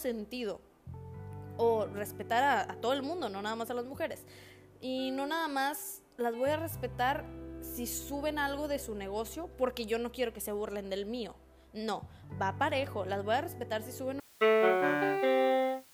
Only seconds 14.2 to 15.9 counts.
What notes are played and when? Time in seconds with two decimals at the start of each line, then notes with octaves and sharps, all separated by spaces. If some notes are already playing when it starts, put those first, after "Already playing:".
14.41 A3
14.61 F#3
14.81 D3
15.01 G4
15.21 C4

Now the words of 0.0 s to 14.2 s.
sentido. O respetar a, todo el mundo, no nada más a las mujeres. Y no nada más las voy a respetar si suben algo de su negocio porque yo no quiero que se burlen del mío. No, va parejo. Las voy a respetar si suben